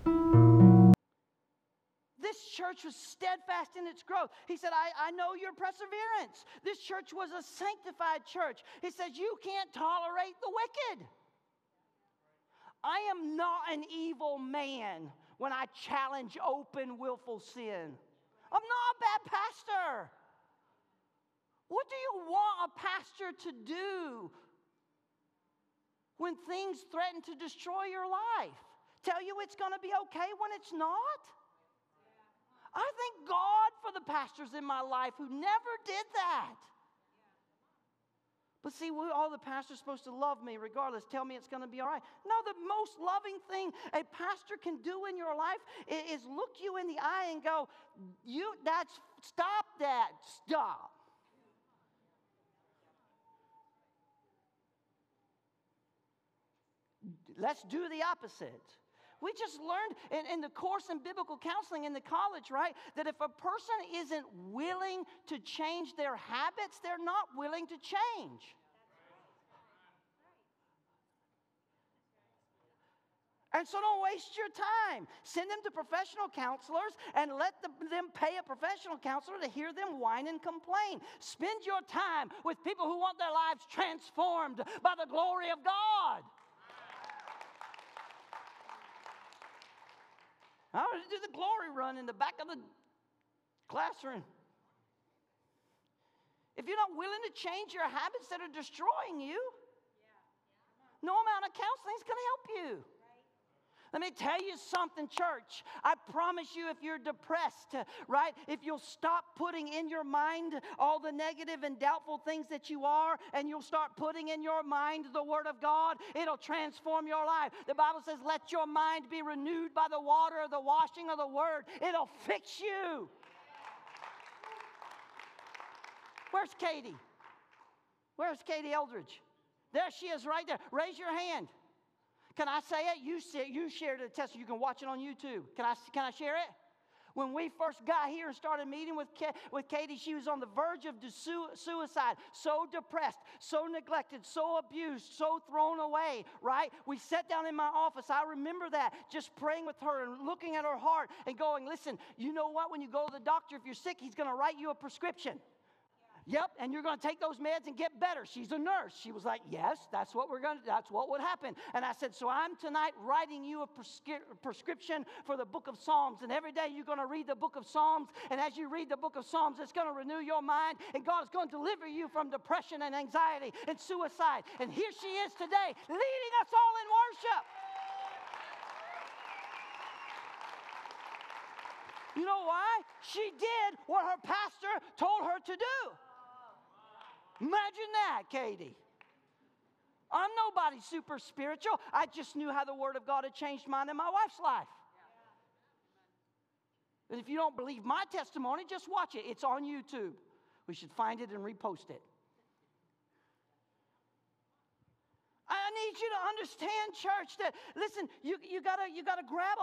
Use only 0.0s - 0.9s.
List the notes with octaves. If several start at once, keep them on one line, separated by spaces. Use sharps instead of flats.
E4
A#2
F#3